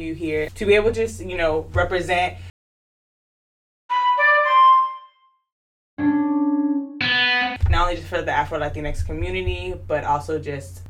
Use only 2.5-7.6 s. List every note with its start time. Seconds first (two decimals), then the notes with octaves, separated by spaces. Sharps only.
3.90 B5
4.18 D5
4.45 C6
5.98 C#4 D4
7.01 B3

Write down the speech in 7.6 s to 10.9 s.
not only just for the Afro Latinx community, but also just